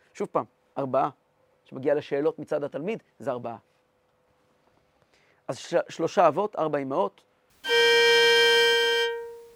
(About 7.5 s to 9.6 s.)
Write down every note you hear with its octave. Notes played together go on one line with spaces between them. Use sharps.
A#4 G6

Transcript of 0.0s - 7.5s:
שוב פעם, ארבעה. שמגיע לשאלות מצד התלמיד, זה ארבעה. אז של, שלושה אבות, ארבע אמהות,